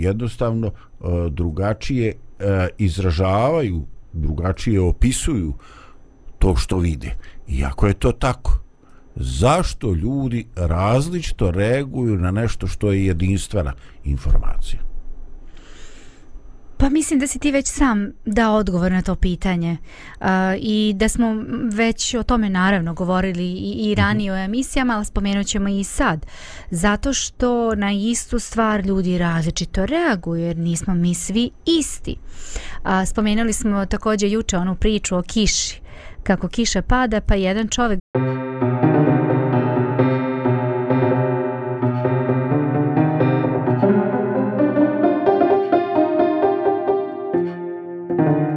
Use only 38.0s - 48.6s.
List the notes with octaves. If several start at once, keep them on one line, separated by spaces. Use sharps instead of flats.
C3
B2
D#3
D3
C3
C3
B2
B2
C3
B2
C3
B2
C3
B2
C3
C3
D3
D3
D#3
C3
C3
C3
B2
G3
G#3
B3
C4
D4
D4
D#4
F4
G4
F4
G4
F4
D#4
F4
G4
G4
G4
F3
F3
D#3
D3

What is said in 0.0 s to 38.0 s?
jednostavno uh, drugačije uh, izražavaju, drugačije opisuju to što vide. Iako je to tako, zašto ljudi različito reaguju na nešto što je jedinstvena informacija? Pa mislim da si ti već sam dao odgovor na to pitanje uh, i da smo već o tome naravno govorili i, i ranije mm-hmm. u emisijama, ali spomenut ćemo i sad. Zato što na istu stvar ljudi različito reaguju jer nismo mi svi isti. Uh, spomenuli smo također juče onu priču o kiši kako kiša pada pa jedan čovjek